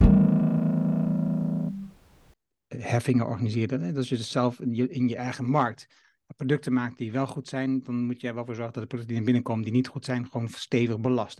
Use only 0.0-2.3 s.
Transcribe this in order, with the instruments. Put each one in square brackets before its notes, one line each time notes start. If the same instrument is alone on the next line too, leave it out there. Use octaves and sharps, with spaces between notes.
[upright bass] D#3 G3 [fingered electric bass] E3 A3 B3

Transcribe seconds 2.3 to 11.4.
heffingen organiseren. Dus je dus zelf in je, in je eigen markt producten maakt die wel goed zijn, dan moet je er wel voor zorgen dat de producten die naar binnen komen die niet goed zijn, gewoon stevig belast.